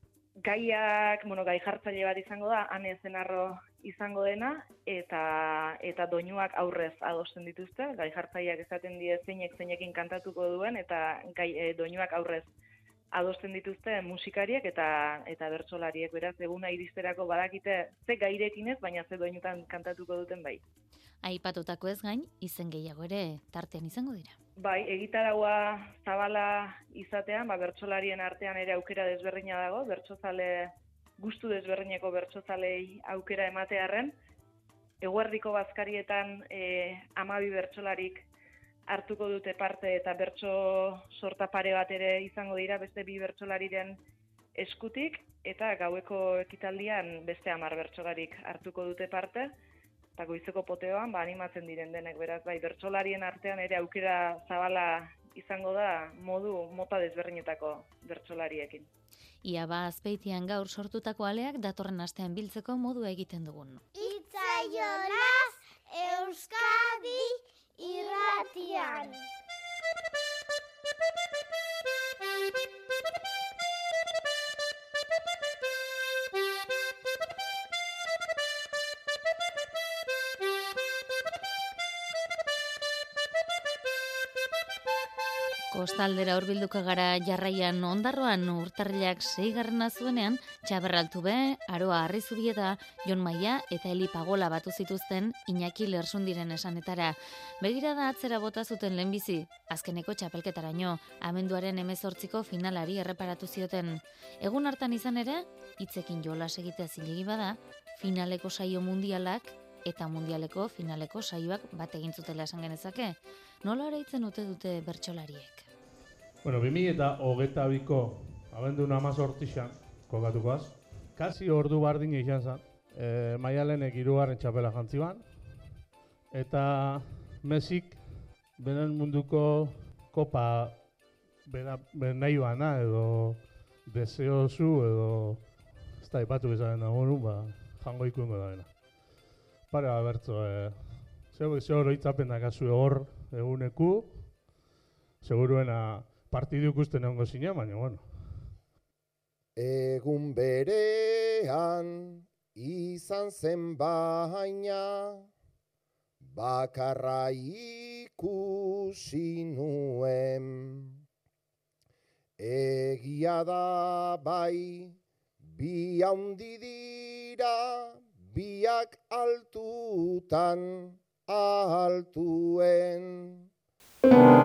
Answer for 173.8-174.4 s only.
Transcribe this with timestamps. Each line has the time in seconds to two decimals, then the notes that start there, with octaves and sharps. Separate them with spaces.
174.04 C4
174.11 C3 D#3 G#3 B3 D4